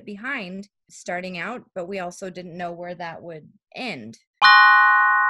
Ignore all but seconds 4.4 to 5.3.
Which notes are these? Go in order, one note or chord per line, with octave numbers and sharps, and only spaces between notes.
G#5 C6 C#6 D#6 F#6 A#6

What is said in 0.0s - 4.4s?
behind starting out but we also didn't know where that would end